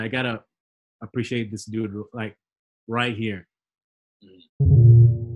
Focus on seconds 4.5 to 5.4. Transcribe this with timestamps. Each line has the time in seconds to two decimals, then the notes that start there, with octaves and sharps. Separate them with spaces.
4.60 C#3
4.65 F2
4.70 C#3
4.75 A#2